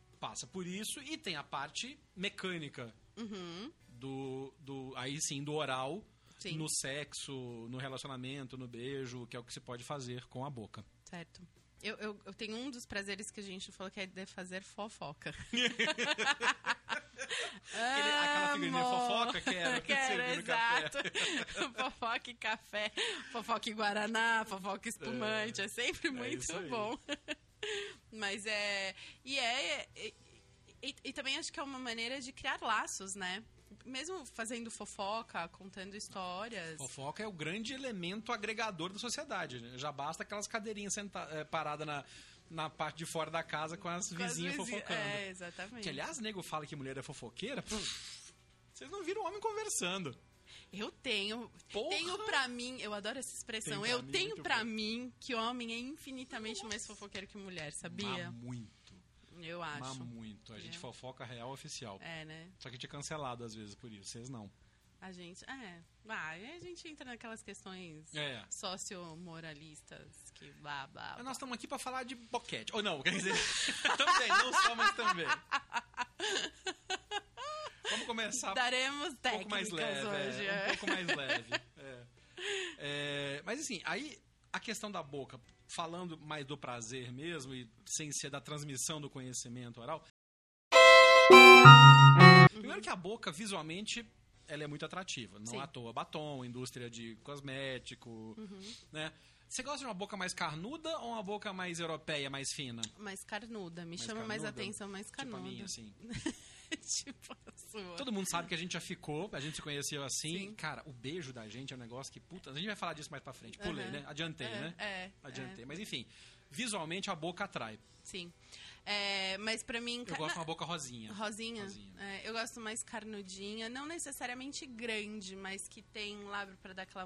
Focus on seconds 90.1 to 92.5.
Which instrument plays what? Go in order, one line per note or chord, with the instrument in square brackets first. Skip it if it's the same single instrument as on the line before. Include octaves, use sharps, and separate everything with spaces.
[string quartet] C5 E5
[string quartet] B3 G5 E6 [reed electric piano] F#4 C6
[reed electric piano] C#3 D#6 F6 [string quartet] A#5
[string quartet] F3 F#4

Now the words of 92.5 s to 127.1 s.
Primeiro que a boca, visualmente, ela é muito atrativa. Não Sim. à toa batom, indústria de cosmético, né? Você gosta de uma boca mais carnuda ou uma boca mais europeia, mais fina? Mais carnuda, me Mais chama mais carnuda? atenção, mais Tipo a carnuda. minha, assim. tipo a sua. Todo mundo sabe que a gente já ficou, a gente se conheceu assim. Sim. Cara, o beijo da gente é um negócio que, puta, a gente vai falar disso mais pra frente. Pulei, né? Adiantei, É, né? é, Adiantei. é. Mas enfim, visualmente a boca atrai. Sim. É, mas pra mim. Eu gosto de uma boca rosinha. Rosinha? Rosinha. É, eu gosto mais carnudinha, não necessariamente grande, mas que tem lábio pra dar aquela